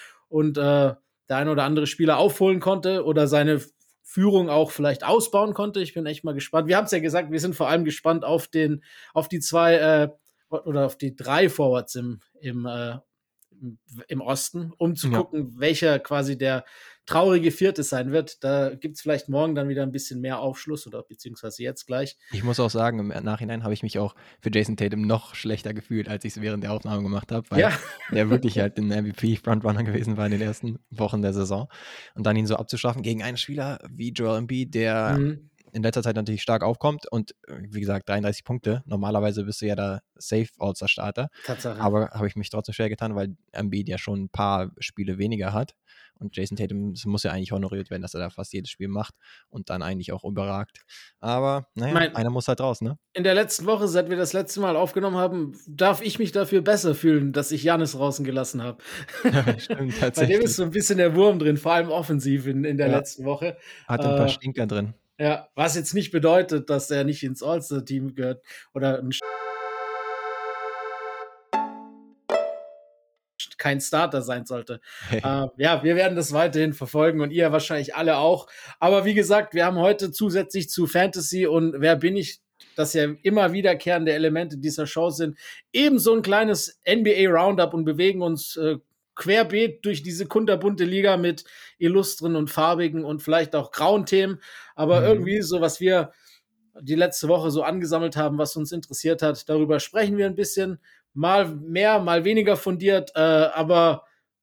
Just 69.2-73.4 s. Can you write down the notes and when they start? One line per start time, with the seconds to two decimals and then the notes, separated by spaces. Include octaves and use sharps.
69.21 A4 C5 F#5
71.53 A3 C#4 A5
72.30 A#4 D5 E5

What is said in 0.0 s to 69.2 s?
und äh, der eine oder andere Spieler aufholen konnte oder seine Führung auch vielleicht ausbauen konnte. Ich bin echt mal gespannt. Wir haben es ja gesagt, wir sind vor allem gespannt auf den, auf die zwei äh, oder auf die drei Forwards im, im äh, im Osten, um zu ja. gucken, welcher quasi der traurige Vierte sein wird. Da gibt es vielleicht morgen dann wieder ein bisschen mehr Aufschluss oder beziehungsweise jetzt gleich. Ich muss auch sagen, im Nachhinein habe ich mich auch für Jason Tatum noch schlechter gefühlt, als ich es während der Aufnahme gemacht habe, weil ja. der wirklich halt ein MVP-Frontrunner gewesen war in den ersten Wochen der Saison. Und dann ihn so abzuschaffen gegen einen Spieler wie Joel Embiid, der mhm in letzter Zeit natürlich stark aufkommt und äh, wie gesagt 33 Punkte. Normalerweise bist du ja da safe All-Star Starter. Tatsache. Aber habe ich mich trotzdem schwer getan, weil Embiid ja schon ein paar Spiele weniger hat und Jason Tatum muss ja eigentlich honoriert werden, dass er da fast jedes Spiel macht und dann eigentlich auch überragt. Aber naja, mein, einer muss halt raus, ne? In der letzten Woche, seit wir das letzte Mal aufgenommen haben, darf ich mich dafür besser fühlen, dass ich Janis draußen gelassen habe. Ja, stimmt, tatsächlich. Bei dem ist so ein bisschen der Wurm drin, vor allem offensiv in, in der ja. letzten Woche. Hat ein paar äh, Stinker drin. Ja, was jetzt nicht bedeutet, dass er nicht ins All-Star-Team gehört oder